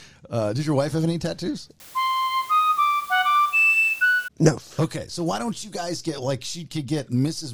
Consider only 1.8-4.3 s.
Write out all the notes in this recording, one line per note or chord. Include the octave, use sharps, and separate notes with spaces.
C6
D#6
D6
F#5
D6
E7
F#6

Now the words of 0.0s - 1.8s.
Uh, did your wife have any tattoos?